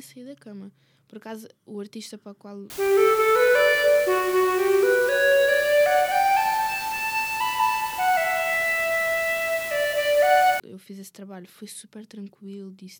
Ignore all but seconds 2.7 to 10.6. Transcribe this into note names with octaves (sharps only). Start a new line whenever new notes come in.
G4
A4
A4
B4
D5
F#4
F#4
G4
B4
C#5
D5
F#5
F#5
G5
A5
B5
A5
F#5
E5
D5
D5
F#5